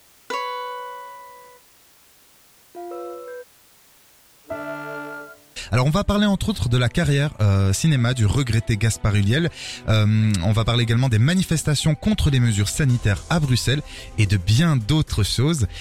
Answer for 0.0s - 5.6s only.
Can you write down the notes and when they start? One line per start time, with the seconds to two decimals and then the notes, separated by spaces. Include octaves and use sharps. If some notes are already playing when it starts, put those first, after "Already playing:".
0.30 B4 C#5
2.75 F4 F5
2.91 B4 C#5 E6
3.27 B4 G6
4.50 D3 D4 E5 F6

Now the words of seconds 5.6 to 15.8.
Alors on va parler entre autres de la carrière euh, cinéma du regretté Gaspard Huliel. Euh, on va parler également des manifestations contre les mesures sanitaires à Bruxelles et de bien d'autres choses.